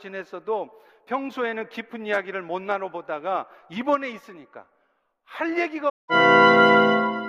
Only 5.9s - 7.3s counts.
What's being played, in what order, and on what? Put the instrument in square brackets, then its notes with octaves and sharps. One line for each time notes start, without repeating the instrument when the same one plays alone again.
[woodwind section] C3 E3 A3 F5 B5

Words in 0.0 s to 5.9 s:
지냈어도 평소에는 깊은 이야기를 못 나눠보다가 입원해 있으니까 할 얘기가